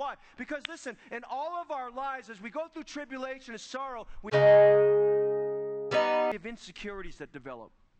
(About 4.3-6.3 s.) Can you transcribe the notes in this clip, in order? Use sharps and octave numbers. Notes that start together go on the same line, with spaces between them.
C#3 G#3 D#4
G3 B3 D#4